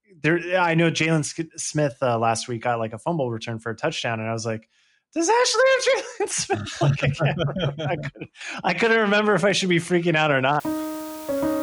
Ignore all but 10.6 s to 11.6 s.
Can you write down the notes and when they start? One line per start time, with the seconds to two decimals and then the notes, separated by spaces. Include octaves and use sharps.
10.65 D#4
11.29 C#4
11.42 D#4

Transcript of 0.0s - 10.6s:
there. I know Jaylon Smith uh, last week got like a fumble return for a touchdown, and I was like does Ashley have Jaylon Smith? Like, I, I, couldn't, I, couldn't, remember if I should be freaking out or not.